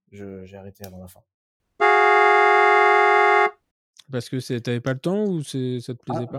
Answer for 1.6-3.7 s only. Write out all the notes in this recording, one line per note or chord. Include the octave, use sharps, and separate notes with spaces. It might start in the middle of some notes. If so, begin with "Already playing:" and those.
F#4 G#4 F5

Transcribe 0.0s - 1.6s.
J'ai arrêté avant la fin.